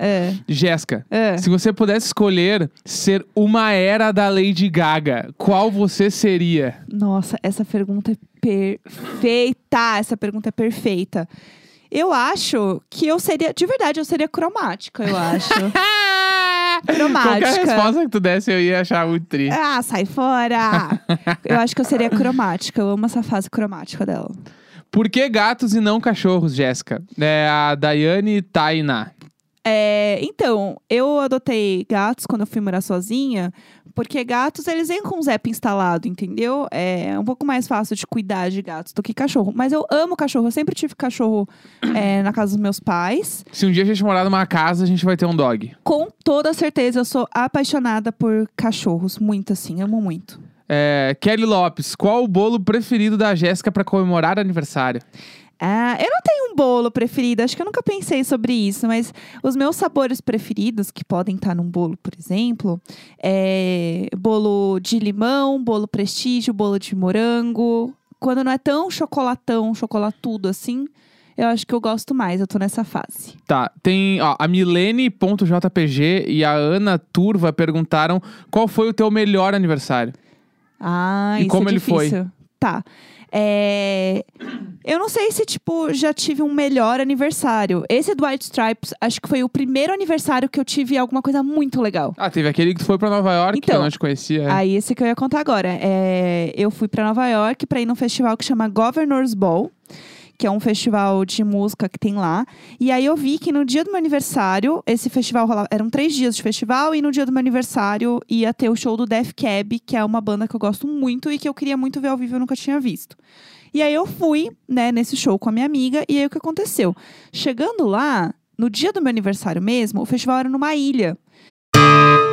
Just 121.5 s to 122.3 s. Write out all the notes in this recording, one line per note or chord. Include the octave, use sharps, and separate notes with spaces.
D3 D#6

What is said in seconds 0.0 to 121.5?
É. Jéssica, É. se você pudesse escolher ser uma era da Lady Gaga, qual você seria? Nossa, essa pergunta é perfeita. Essa pergunta é perfeita. Eu acho que eu seria, de verdade, eu seria cromática, eu acho. Cromática. Qualquer resposta que tu desse, eu ia achar muito triste. ah, sai fora! eu acho que eu seria cromática. Eu amo essa fase cromática dela. Por que gatos e não cachorros, Jéssica? É a Daiane Tainá. É, então, eu adotei gatos quando eu fui morar sozinha, porque gatos, eles vêm com o Zep instalado, entendeu? É um pouco mais fácil de cuidar de gatos do que cachorro. Mas eu amo cachorro, eu sempre tive cachorro é, na casa dos meus pais. Se um dia a gente morar numa casa, a gente vai ter um dog. Com toda certeza, eu sou apaixonada por cachorros, muito assim, amo muito. É, Kelly Lopes, qual o bolo preferido da Jéssica pra comemorar aniversário? Ah, eu não tenho um bolo preferido, acho que eu nunca pensei sobre isso, mas os meus sabores preferidos, que podem estar num bolo, por exemplo, é bolo de limão, bolo prestígio, bolo de morango. Quando não é tão chocolatão, chocolatudo assim, eu acho que eu gosto mais, eu tô nessa fase. Tá, tem ó, a Milene.jpg e a Ana Turva perguntaram qual foi o teu melhor aniversário. Ah, E isso como é ele foi? Tá. É, Eu não sei se, tipo, já tive um melhor aniversário. Esse do White Stripes, acho que foi o primeiro aniversário que eu tive alguma coisa muito legal. Ah, teve aquele que tu foi pra Nova York, que Então, eu não te conhecia. é. Aí, esse que eu ia contar agora. É, Eu fui pra Nova York pra ir num festival que chama Governor's Ball, que é um festival de música que tem lá. E aí eu vi que no dia do meu aniversário, esse festival rolava. Eram três dias de festival, e no dia do meu aniversário ia ter o show do Def Cab, que é uma banda que eu gosto muito e que eu queria muito ver ao vivo eu nunca tinha visto. E aí eu fui, né, nesse show com a minha amiga, e aí o que aconteceu? Chegando lá, no dia do meu aniversário mesmo, o festival era numa ilha.